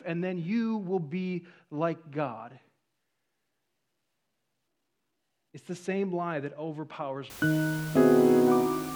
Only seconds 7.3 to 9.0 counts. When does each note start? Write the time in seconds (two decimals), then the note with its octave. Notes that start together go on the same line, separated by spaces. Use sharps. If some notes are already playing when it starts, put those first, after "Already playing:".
7.42 D#3 D#4 F#6
7.95 B2 C4 D#4 E4 F#4 G#4 E5
8.48 F#5 D6